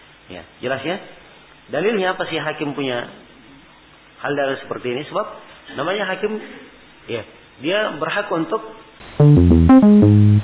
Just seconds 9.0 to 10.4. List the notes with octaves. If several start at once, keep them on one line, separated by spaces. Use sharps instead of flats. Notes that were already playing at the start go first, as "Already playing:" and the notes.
D3
F2
E2
C4
G#3
G#2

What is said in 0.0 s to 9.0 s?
Ya, jelas ya? Dalilnya apa sih hakim punya hal dari seperti ini? Sebab namanya hakim, ya, dia berhak untuk